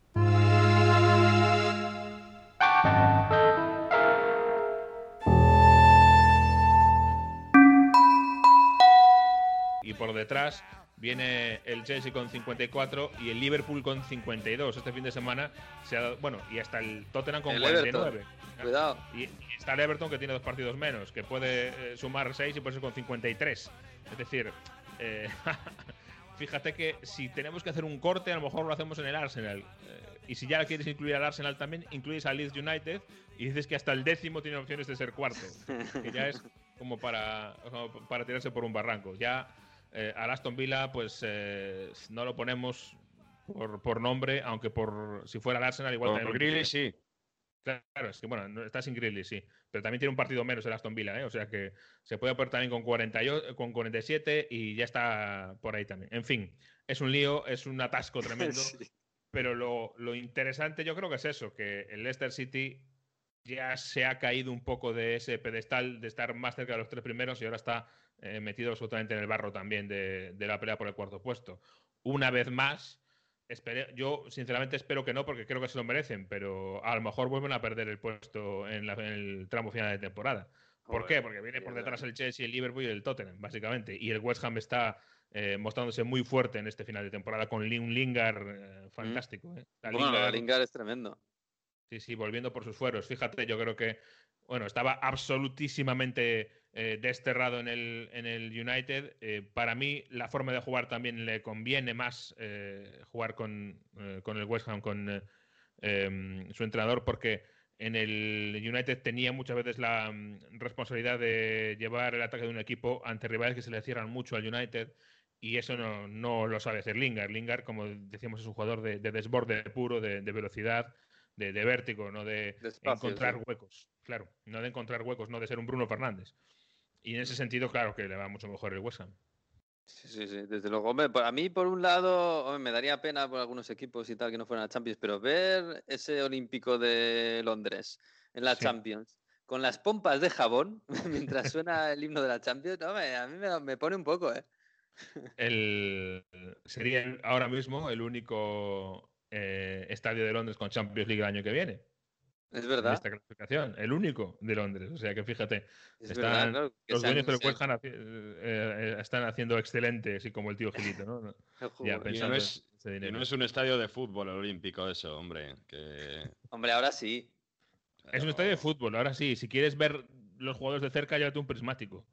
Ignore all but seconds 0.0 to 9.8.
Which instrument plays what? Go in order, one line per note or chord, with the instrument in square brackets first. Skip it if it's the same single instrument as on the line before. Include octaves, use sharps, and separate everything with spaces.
[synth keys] G#2 [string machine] G#3 F5 E6 [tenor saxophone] F4
[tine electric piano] F#5 G5 A5 C#6 D6
G#1 F#2 D#5 F#5 A5
A4 D#5 G6
E4
G#4 A#4 E5 F5
[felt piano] E1 [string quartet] A5
[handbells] C#4
B5
B5
F#5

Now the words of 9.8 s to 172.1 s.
Y por detrás viene el Chelsea con 54 y el Liverpool con 52. Este fin de semana se ha dado, bueno, y hasta el Tottenham con El 49. Everton. Cuidado. Y, y está el Everton que tiene dos partidos menos, que puede eh, sumar 6 y puede ser con 53. Es decir, eh, fíjate que si tenemos que hacer un corte, a lo mejor lo hacemos en el Arsenal. Eh, y si ya quieres incluir al Arsenal también, incluyes al Leeds United y dices que hasta el décimo tiene opciones de ser cuarto. que ya es como para, como para tirarse por un barranco. Ya eh, al Aston Villa, pues eh, no lo ponemos por, por nombre, aunque por si fuera el Arsenal igual Por Grealish incluiría. sí. Claro, es que bueno, no- está sin Grealish, sí. Pero también tiene un partido menos el Aston Villa, ¿eh? O sea que se puede poner también con, 48, con 47 y ya está por ahí también. En fin, es un lío, es un atasco tremendo. Sí. Pero lo, lo interesante yo creo que es eso, que el Leicester City ya se ha caído un poco de ese pedestal de estar más cerca de los tres primeros y ahora está eh, metido absolutamente en el barro también de, de la pelea por el cuarto puesto. Una vez más, espere- yo sinceramente espero que no porque creo que se lo merecen, pero a lo mejor vuelven a perder el puesto en, la- en el tramo final de temporada. ¿Por Joder, qué? Porque viene por detrás el Chelsea, el Liverpool y el Tottenham, básicamente. Y el West Ham está eh, mostrándose muy fuerte en este final de temporada con un Lingard eh, fantástico. ¿eh? Bueno, Lingard- Lingard es tremendo. Sí, sí, volviendo por sus fueros. Fíjate, yo creo que, bueno, estaba absolutísimamente eh, desterrado en el, en el United. Eh, para mí, la forma de jugar también le conviene más eh, jugar con, con el West Ham, con em, su entrenador, porque en el United tenía muchas veces la mm, responsabilidad de llevar el ataque de un equipo ante rivales que se le cierran mucho al United. Y eso no, no lo sabe hacer Lingard. Lingard, como decíamos, es un jugador de, de desborde puro, de, de velocidad, de, de vértigo, no de encontrar sí. huecos. Claro, no de encontrar huecos, no de ser un Bruno Fernández. Y en ese sentido, claro que le va mucho mejor el West Ham. Sí, sí, sí, desde luego. Hombre, a mí, por un lado, hombre, me daría pena por algunos equipos y tal que no fueran a Champions, pero ver ese Olímpico de Londres en la Sí. Champions con las pompas de jabón mientras suena el himno de la Champions, hombre, a mí me, me pone un poco, ¿eh? El, sería ahora mismo el único eh, estadio de Londres con Champions League el año que viene. Es En verdad. esta clasificación. El único de Londres. O sea que fíjate, Es están- verdad, que los dueños del se han- West Ham haci- eh, eh, están haciendo excelente, así como el tío Gilito, ¿no? Ya, pensando no es- Y dinero. no es un estadio de fútbol olímpico eso, hombre. Que... Hombre, ahora sí. Es un estadio de fútbol, ahora sí. Si quieres ver los jugadores de cerca, llévate un prismático.